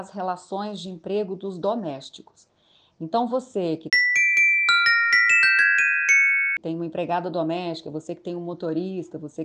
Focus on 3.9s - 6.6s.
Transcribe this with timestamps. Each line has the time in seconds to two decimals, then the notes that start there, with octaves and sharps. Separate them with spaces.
3.93 B6
4.16 D7
4.37 D7
4.69 F6
4.86 A#6
5.13 B6
5.30 E7
5.43 G6
5.59 G#6
5.78 D#7
6.09 C#7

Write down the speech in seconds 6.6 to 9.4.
tem uma empregada doméstica, você que tem um motorista, você